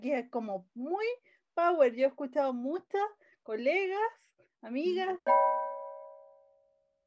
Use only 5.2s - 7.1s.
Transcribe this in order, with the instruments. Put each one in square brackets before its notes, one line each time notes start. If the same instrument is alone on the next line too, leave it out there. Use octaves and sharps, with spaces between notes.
[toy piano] C#5 D#5 G5 B5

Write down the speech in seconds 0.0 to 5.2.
que es como muy power. Yo he escuchado muchas colegas, amigas,